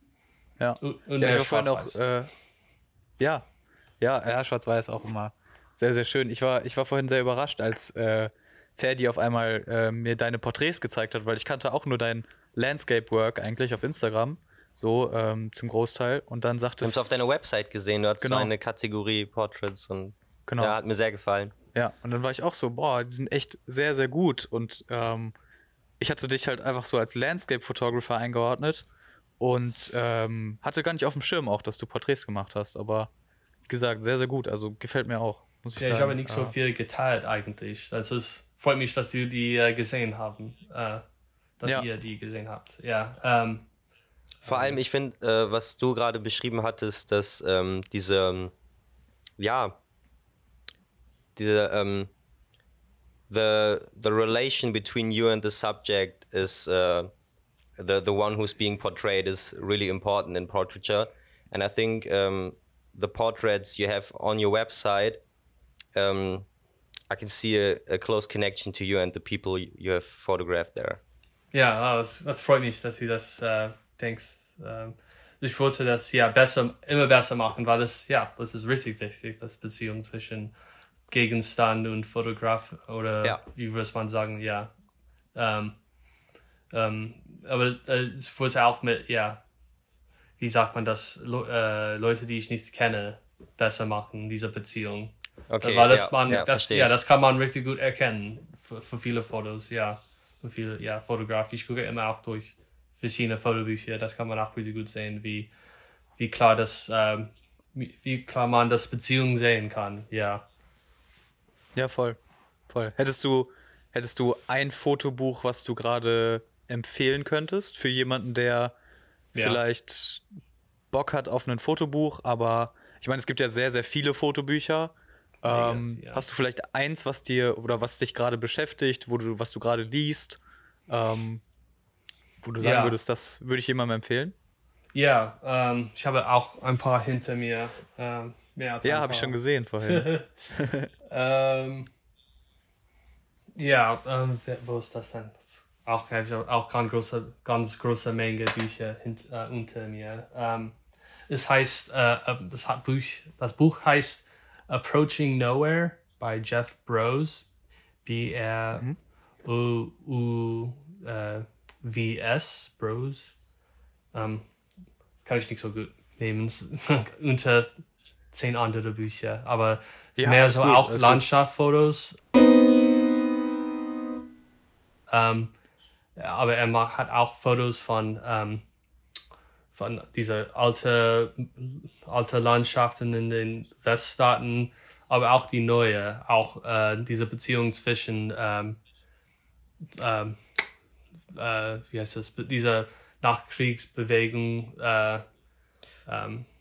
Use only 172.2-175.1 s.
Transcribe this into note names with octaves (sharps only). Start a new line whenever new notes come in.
B3 C4 D#4